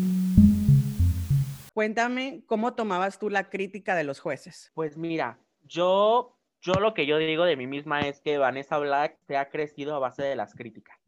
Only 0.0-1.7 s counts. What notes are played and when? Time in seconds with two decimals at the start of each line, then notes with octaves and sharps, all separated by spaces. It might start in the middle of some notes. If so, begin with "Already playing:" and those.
Already playing: F#3
0.37 F2 G#3
0.68 C#3
0.99 F2
1.30 C#3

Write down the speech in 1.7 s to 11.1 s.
Cuéntame cómo tomabas tú la crítica de los jueces. Pues mira, yo, yo lo que yo digo de mí misma es que Vanessa Black se ha crecido a base de las críticas.